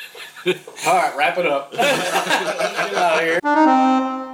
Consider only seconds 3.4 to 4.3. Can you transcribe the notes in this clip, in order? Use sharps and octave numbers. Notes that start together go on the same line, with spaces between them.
D4
D#4
C4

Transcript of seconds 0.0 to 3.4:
All right, wrap it up. Get out of here.